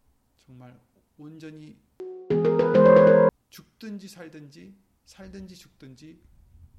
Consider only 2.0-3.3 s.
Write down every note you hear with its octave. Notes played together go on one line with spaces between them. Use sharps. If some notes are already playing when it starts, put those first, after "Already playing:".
Already playing: F#4
E3 G#3 B3 G#4
A#4
B4
E3 G#3 B3 C5
C#5
B4
A#4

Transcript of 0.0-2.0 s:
정말 온전히